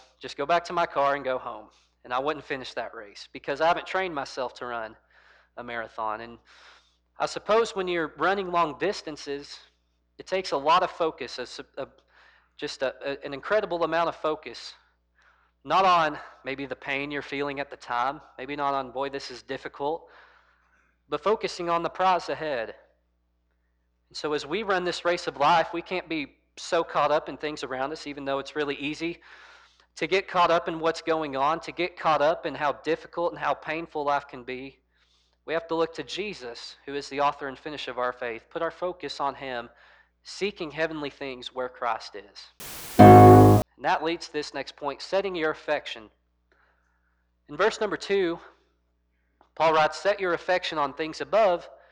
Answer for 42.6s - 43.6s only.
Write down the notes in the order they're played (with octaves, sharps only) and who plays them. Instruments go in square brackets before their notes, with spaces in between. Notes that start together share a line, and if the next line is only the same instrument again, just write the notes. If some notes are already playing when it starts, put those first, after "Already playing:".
[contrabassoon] G#1 [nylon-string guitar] G#2 [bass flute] F#4